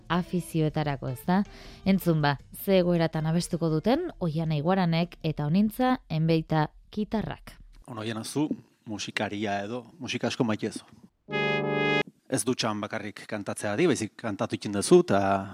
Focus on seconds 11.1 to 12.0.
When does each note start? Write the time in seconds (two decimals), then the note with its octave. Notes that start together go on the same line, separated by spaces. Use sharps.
11.30 D2 D3 G3 G#4
11.63 G#4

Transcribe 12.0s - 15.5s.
Ez dutxan bakarrik kantatzea di, baizik kantatu ikin duzu, eta